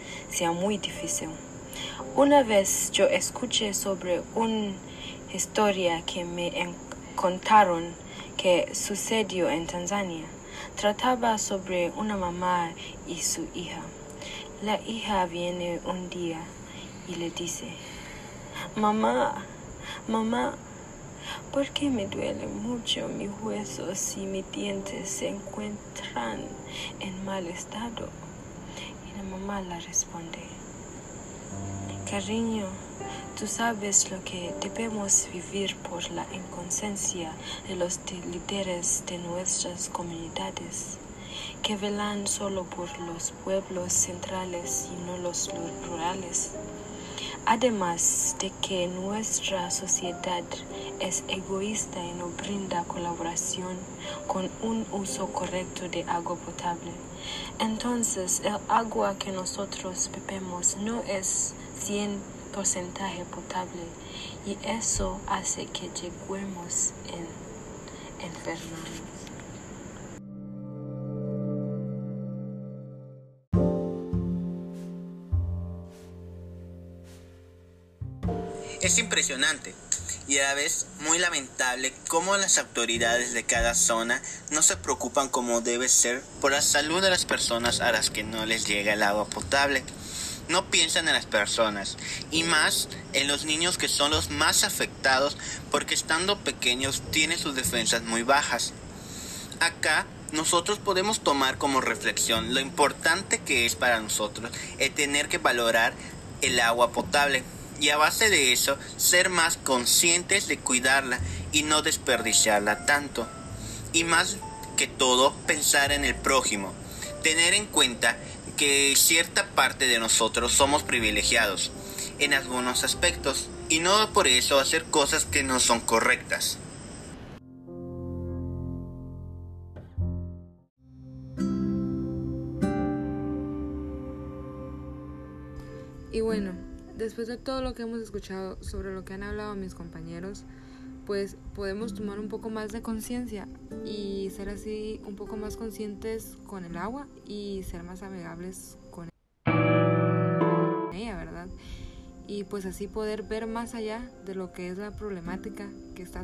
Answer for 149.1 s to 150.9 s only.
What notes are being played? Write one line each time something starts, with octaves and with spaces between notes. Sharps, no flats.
A#2 E3 F#3 D#4 E4 D5
E4 F4 A4